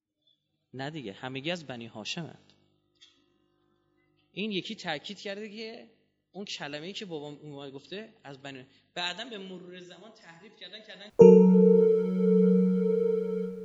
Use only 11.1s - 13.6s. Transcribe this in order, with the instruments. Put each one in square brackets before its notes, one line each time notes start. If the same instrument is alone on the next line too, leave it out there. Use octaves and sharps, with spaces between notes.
[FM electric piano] F#3 A4 A#4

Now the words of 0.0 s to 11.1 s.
نه دیگه همگی از بنی هاشمند این یکی تاکید کرده که اون کلمه‌ای که بابام اون گفته از بنی بعدا به مرور زمان تحریف کردن کردن